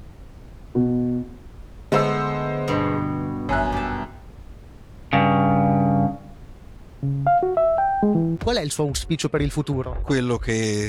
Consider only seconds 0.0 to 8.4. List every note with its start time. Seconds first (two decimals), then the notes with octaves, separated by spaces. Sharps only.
0.75 B2
1.92 D3 G#3 A3 B3 A4 C5 E6
2.68 G2 B2
3.49 G#1 F#2 E5 G#5 F#6
3.72 G4 A5
5.13 G2 C#3
7.03 C#3
7.27 F5
7.43 F#4
7.57 E5
7.78 G5
8.03 G#3
8.15 E3